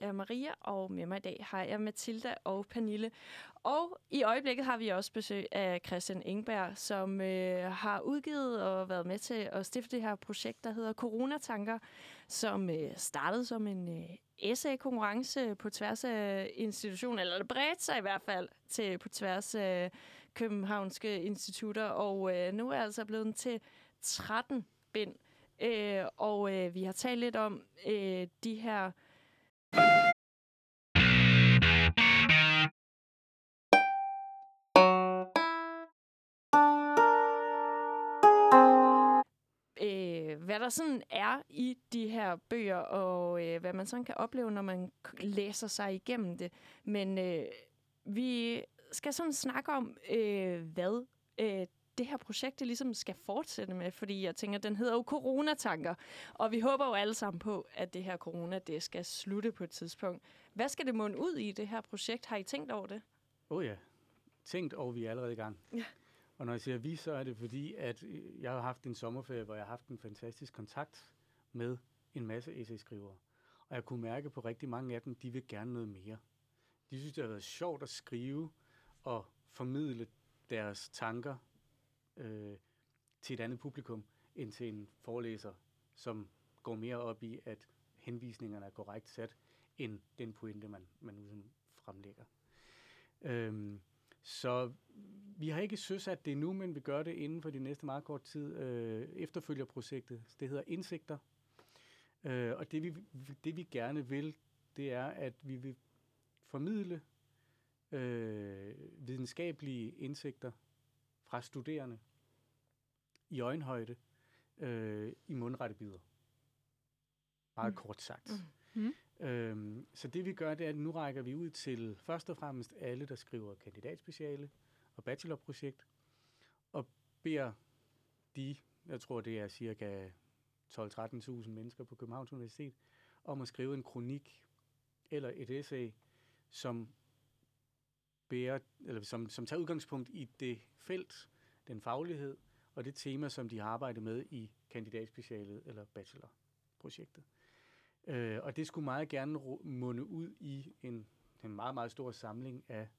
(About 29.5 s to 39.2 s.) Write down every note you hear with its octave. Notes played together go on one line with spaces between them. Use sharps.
F5
B1 F2
E2
A#3 C#5
D#3
G5
F#3
E4
D4
A#4
G#4
C4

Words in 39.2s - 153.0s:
øh, hvad der sådan er i de her bøger, og øh, hvad man sådan kan opleve, når man læser sig igennem det. Men øh, vi skal sådan snakke om, øh, hvad øh, det her projekt det ligesom skal fortsætte med, fordi jeg tænker, den hedder jo coronatanker, og vi håber jo alle sammen på, at det her corona, det skal slutte på et tidspunkt. Hvad skal det munde ud i, det her projekt? Har I tænkt over det? Oh ja, tænkt, og vi er allerede i gang. Ja. Og når jeg siger vi, så er det fordi, at øh, jeg har haft en sommerferie, hvor jeg har haft en fantastisk kontakt med en masse essay-skrivere. Og jeg kunne mærke på rigtig mange af dem, de vil gerne noget mere. De synes, det har været sjovt at skrive og formidle deres tanker øh, til et andet publikum, end til en forelæser, som går mere op i, at henvisningerne er korrekt sat, end den pointe, man, man nu fremlægger. Øhm, Så vi har ikke søsat det nu, men vi gør det inden for de næste meget kort tid. Øh, efterfølgerprojektet, det hedder Indsigter. Øh, og det vi, det vi gerne vil, det er, at vi vil formidle øh, videnskabelige indsigter fra studerende i øjenhøjde øh, i mundrette bidder. Meget mm. kort sagt. Mm. Øhm, så det vi gør, det er, at nu rækker vi ud til først og fremmest alle, der skriver kandidatspeciale og bachelorprojekt, og beder de, jeg tror det er cirka 12-13.000 mennesker på Københavns Universitet, om at skrive en kronik eller et essay, som, bærer, eller som, som tager udgangspunkt i det felt, den faglighed og det tema, som de har arbejdet med i kandidatspecialet eller bachelorprojektet. Øh, og det skulle meget gerne munde ud i en, en meget, meget stor samling af